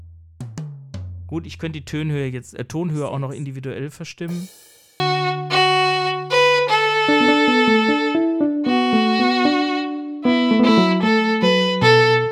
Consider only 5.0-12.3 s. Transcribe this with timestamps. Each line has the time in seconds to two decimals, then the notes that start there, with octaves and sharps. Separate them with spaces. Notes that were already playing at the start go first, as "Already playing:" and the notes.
Already playing: D3 F#4
5.51 F#4
6.30 B4
6.70 A4
7.09 D4
7.21 B3
7.28 D4
7.48 B3
7.68 A3
7.88 D4
8.15 E4
8.41 D4
8.66 B3 F#4
8.93 A3
9.20 B3
9.45 D4
10.24 B3 E4
10.51 A3
10.60 B3
10.64 A3 E4
10.78 F#3
11.03 A3 A4
11.42 F#3 B4
11.82 B2 A4